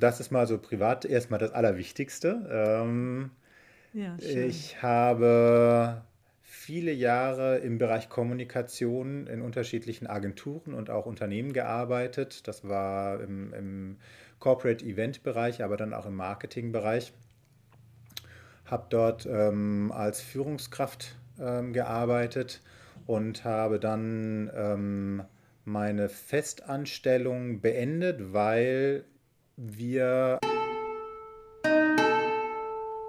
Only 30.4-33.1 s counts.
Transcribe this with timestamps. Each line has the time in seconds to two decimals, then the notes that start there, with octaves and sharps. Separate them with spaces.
30.43 A4
31.64 D#4
31.98 A4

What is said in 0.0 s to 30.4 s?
das ist mal so privat erstmal das Allerwichtigste. Ähm, ja, ich habe viele Jahre im Bereich Kommunikation in unterschiedlichen Agenturen und auch Unternehmen gearbeitet. Das war im, im Corporate Event Bereich, aber dann auch im Marketing Bereich. Habe dort ähm, als Führungskraft ähm, gearbeitet und habe dann ähm, meine Festanstellung beendet, weil wir